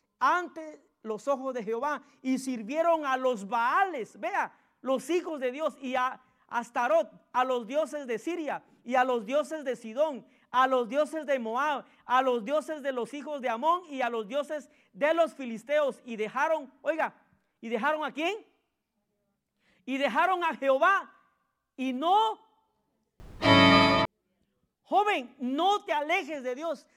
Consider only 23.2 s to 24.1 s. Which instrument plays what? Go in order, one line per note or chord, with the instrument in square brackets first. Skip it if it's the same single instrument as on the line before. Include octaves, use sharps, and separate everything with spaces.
[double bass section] G#1 C#3 F#3 [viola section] C#4 D4 D#5 [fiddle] E4 A4